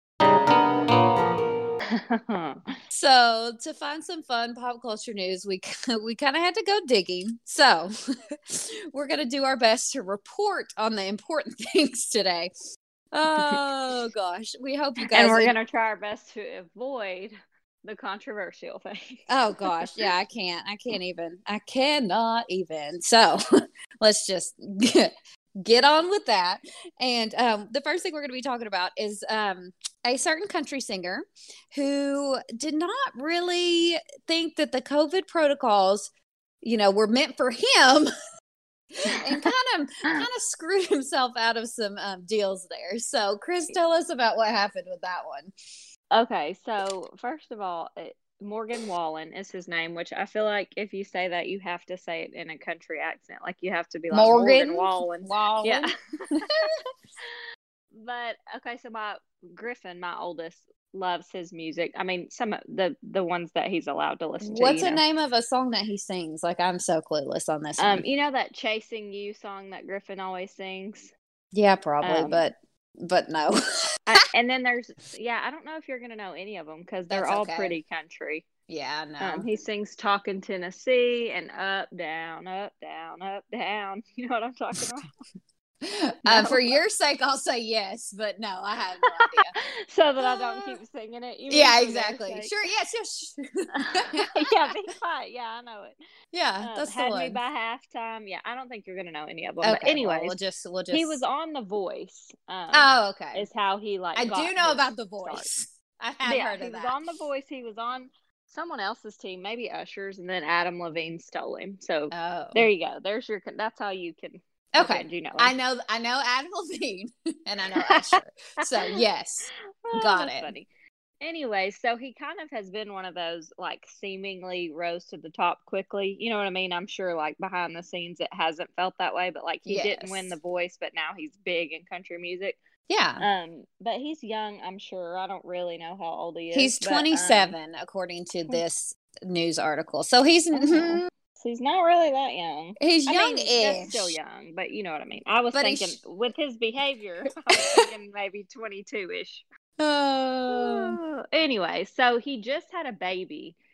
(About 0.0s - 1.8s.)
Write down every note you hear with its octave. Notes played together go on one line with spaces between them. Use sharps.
C#3 G3 G#3 D#4 D#5
C3 B3 D4 A#4
A#2 A#3 B3 C#5
F3 A4 A#4
A#4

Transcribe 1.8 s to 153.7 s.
so to find some fun pop culture news, we we kind of had to go digging. So we're gonna do our best to report on the important things today. Oh gosh, we hope you guys. And we're gonna try our best to avoid the controversial thing. oh gosh, yeah, I can't. I can't even. I cannot even. So let's just get, get on with that. And um, the first thing we're going to be talking about is um, a certain country singer who did not really think that the COVID protocols, you know, were meant for him. and kind of kind of screwed himself out of some um, deals there. So, Chris, tell us about what happened with that one. Okay, so first of all, it, Morgan Wallen is his name, which I feel like if you say that, you have to say it in a country accent. Like you have to be like Morgan, Morgan Wallen. Wallen. Yeah. but okay, so my Griffin, my oldest, loves his music. I mean, some of the the ones that he's allowed to listen to. What's the know. name of a song that he sings? Like I'm so clueless on this. Um, one. you know that "Chasing You" song that Griffin always sings. Yeah, probably, Um, but but no. I, and then there's yeah, I don't know if you're gonna know any of them because they're That's all okay. pretty country. yeah, no. Um, he sings "Talking Tennessee" and "Up Down, Up Down, Up Down." You know what I'm talking about? uh, for your sake, I'll say yes, but no, I have no idea. so that I don't keep singing it. Yeah, exactly. Sure. Yes. Yes. yeah, be quiet. Yeah, I know it. yeah, Um, that's the had me by halftime. Yeah, I don't think you're gonna know any of them. okay. but well, we'll just we'll just. he was on The Voice. Um, Oh, okay. is how he like. I do know about the start. voice. I have yeah, heard of that. he was on The Voice. He was on someone else's team, maybe Usher's, and then Adam Levine stole him. So oh, there you go. There's your. That's how you can. Okay. pretend You know. I know. I know Adam Levine, and I know Usher. so yes, Oh, got it. Funny. Anyway, so he kind of has been one of those like seemingly rose to the top quickly. You know what I mean? I'm sure like behind the scenes it hasn't felt that way, but like he didn't win the voice, but now he's big in country music. yeah. Um, but he's young, I'm sure. I don't really know how old he is. He's but, um, 27, according to this news artical. So he's Oh. So he's not really that young. he's I young that's still young, but you know what I mean. I was But thinking with his behavior, I was thinking maybe 22 ish. Oh. anyway, so he just had a baby.